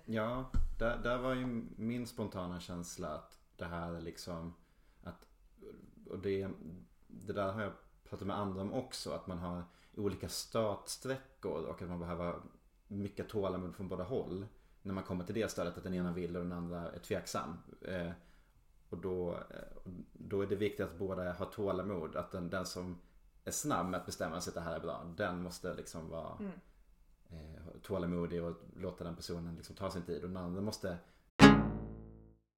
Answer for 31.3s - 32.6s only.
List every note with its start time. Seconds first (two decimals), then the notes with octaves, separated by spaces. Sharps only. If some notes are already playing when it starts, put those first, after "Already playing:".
31.40 A1 D3 G#3 C#4 G#4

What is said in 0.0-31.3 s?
Ja, där, där var ju min spontana känsla att det här är liksom att och det, det där har jag pratat med andra om också att man har olika startsträckor och att man behöver mycket tålamod från båda håll. När man kommer till det stället att den ena vill och den andra är tveksam. Eh, och då, eh, då är det viktigt att båda har tålamod. Att den, den som är snabb med att bestämma sig att det här är bra. Den måste liksom vara Mm. eh, tålamodig och låta den personen liksom ta sin tid. Och den andra måste,